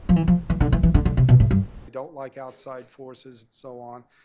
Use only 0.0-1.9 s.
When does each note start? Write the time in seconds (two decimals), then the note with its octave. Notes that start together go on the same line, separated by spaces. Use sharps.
0.09 F3
0.16 E3
0.28 F3
0.50 E3
0.60 D3
0.72 E3
0.83 E3
0.94 D3
1.05 D3
1.17 C3
1.29 B2
1.40 A2
1.51 G2